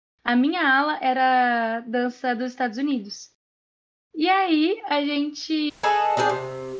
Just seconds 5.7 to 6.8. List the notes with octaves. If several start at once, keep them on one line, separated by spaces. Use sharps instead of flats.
G#4 A4 B4 D#5
C4 D4 G4 G#4
C3